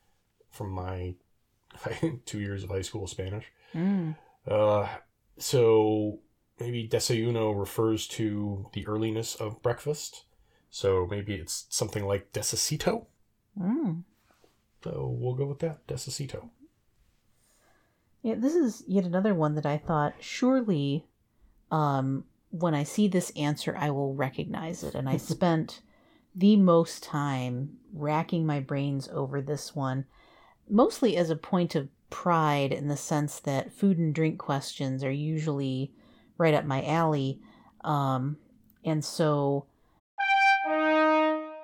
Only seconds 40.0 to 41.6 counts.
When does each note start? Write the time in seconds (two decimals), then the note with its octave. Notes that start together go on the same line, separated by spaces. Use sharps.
40.20 G5
40.65 D#4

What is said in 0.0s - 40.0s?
from my two years of high school Spanish. Mm. Uh, so maybe desayuno refers to the earliness of breakfast. So maybe it's something like desacito. Mm. So we'll go with that, desacito. Yeah, this is yet another one that I thought surely um, when I see this answer, I will recognize it. And I spent the most time racking my brains over this one, mostly as a point of pride in the sense that food and drink questions are usually right up my alley. Um, and so